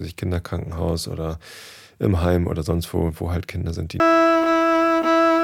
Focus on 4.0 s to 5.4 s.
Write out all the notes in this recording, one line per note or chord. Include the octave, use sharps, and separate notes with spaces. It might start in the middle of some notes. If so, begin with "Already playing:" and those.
Already playing: E4
E4
E4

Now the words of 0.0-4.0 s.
ich, Kinderkrankenhaus oder im Heim oder sonst wo, wo halt Kinder sind, die